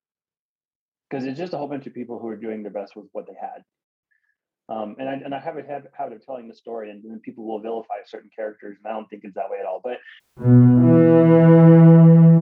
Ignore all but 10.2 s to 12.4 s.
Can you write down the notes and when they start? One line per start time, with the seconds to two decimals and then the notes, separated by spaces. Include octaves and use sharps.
10.40 B2
10.78 E3